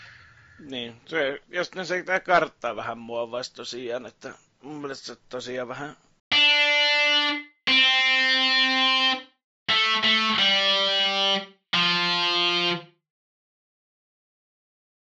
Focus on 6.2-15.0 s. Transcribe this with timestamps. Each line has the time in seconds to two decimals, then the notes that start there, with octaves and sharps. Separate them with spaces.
6.32 D4
7.68 C4
9.70 A3
10.04 A3
10.39 G3
11.74 F3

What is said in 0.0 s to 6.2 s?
Niin, se, jos ne sitä karttaa vähän muovaisi tosiaan, että mun mielestä se tosiaan vähän